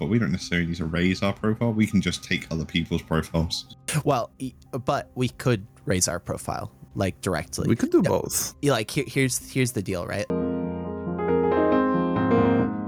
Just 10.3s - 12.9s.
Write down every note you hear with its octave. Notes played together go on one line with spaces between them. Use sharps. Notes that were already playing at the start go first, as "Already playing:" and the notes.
Already playing: F2 F3 G#3 A#4
F2
F2
G#3
F3
G#4
F2 A#4
G#4
F2 C4
D#4
G#3 C4
F3
G#2 C4
A#3
G#2
C4
G#2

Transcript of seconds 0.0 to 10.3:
But we don't necessarily need to raise our profile. We can just take other people's profiles. Well, e- but we could raise our profile like directly. We could do Yeah. both. Like here, here's here's the deal, right?